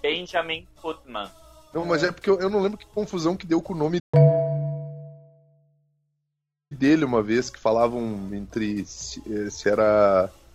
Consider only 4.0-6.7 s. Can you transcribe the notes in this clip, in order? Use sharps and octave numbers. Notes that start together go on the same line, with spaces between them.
D3 E5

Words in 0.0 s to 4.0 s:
Benjamin Putman. Não, mas é porque eu, eu não lembro que confusão que deu com o nome